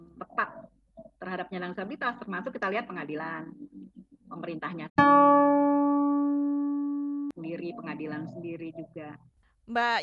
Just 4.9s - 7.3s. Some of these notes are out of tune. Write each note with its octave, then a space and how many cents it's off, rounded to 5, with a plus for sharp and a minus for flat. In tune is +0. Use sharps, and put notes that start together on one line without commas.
D4 -45